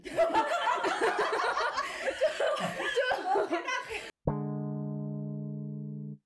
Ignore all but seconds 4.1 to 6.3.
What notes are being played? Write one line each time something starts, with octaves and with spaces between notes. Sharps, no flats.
D3 G#3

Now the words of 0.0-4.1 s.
就就